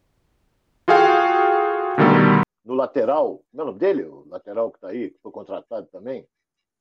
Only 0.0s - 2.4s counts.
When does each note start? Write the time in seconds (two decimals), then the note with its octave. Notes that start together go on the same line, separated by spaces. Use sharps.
0.88 F4 F#4 G#4 A4 F5 G5
1.98 B2 D3 D#3 G3 A3 A4